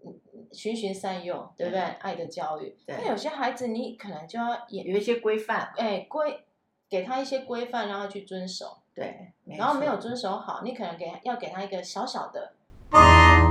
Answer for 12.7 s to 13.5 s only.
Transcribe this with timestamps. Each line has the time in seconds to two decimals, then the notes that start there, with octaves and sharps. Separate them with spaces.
12.94 E2 D4 D#4 D#5 A#5 C6